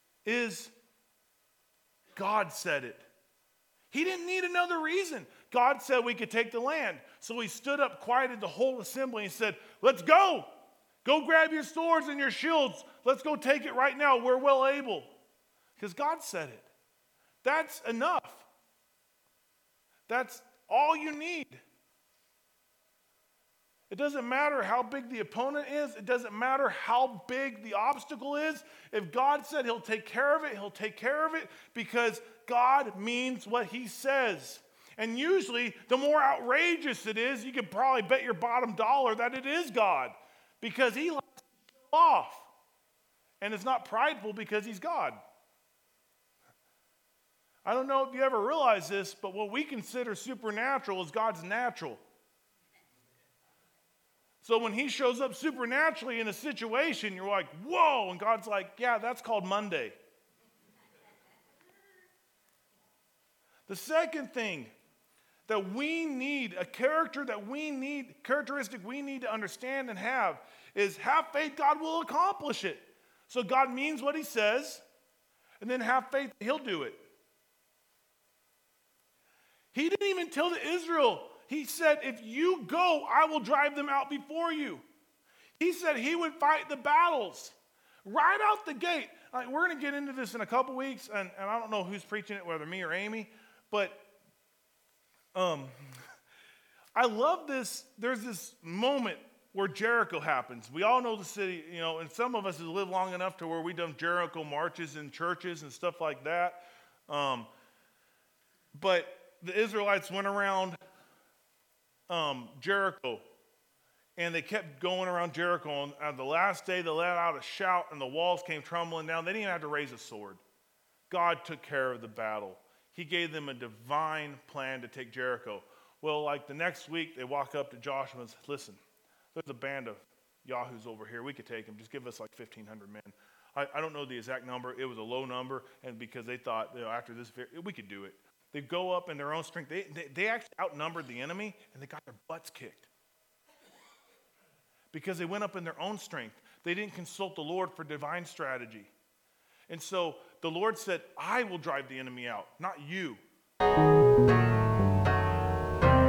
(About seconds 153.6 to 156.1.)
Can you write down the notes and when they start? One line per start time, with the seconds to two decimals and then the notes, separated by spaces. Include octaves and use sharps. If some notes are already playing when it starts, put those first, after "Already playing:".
Already playing: F#3 B3 D#4 G#4
153.77 D#3
154.02 B2
154.18 B2
154.28 A#2 D#3 F#3 A3
154.54 A2
154.79 G2
155.05 F#2 D#3 F#3 A3
155.31 F2
155.39 F#2
155.47 F2
155.56 E2
155.82 E2 C3 D#3 G3 C4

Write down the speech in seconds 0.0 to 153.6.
is God said it. He didn't need another reason. God said we could take the land. So he stood up, quieted the whole assembly, and said, Let's go. Go grab your swords and your shields. Let's go take it right now. We're well able. Because God said it. That's enough. That's all you need. It doesn't matter how big the opponent is, it doesn't matter how big the obstacle is. If God said He'll take care of it, He'll take care of it because God means what He says. And usually, the more outrageous it is, you can probably bet your bottom dollar that it is God because He likes off. And it's not prideful because he's God. I don't know if you ever realize this, but what we consider supernatural is God's natural. So when he shows up supernaturally in a situation, you're like, whoa. And God's like, yeah, that's called Monday. The second thing that we need, a character that we need, characteristic we need to understand and have, is have faith God will accomplish it. So God means what he says, and then have faith he'll do it. He didn't even tell the Israel, he said, If you go, I will drive them out before you. He said he would fight the battles right out the gate. Like, we're going to get into this in a couple weeks, and, and I don't know who's preaching it, whether me or Amy, but um, I love this. There's this moment where Jericho happens. We all know the city, you know, and some of us have lived long enough to where we've done Jericho marches in churches and stuff like that. Um, but the Israelites went around um, Jericho. And they kept going around Jericho. And on the last day, they let out a shout, and the walls came tumbling down. They didn't even have to raise a sword. God took care of the battle. He gave them a divine plan to take Jericho. Well, like the next week, they walk up to Joshua and say, Listen, there's a band of Yahoos over here. We could take them. Just give us like 1,500 men. I, I don't know the exact number. It was a low number, and because they thought, you know, after this, we could do it. They go up in their own strength. They, they, they actually outnumbered the enemy and they got their butts kicked because they went up in their own strength. They didn't consult the Lord for divine strategy. And so the Lord said, I will drive the enemy out, not you.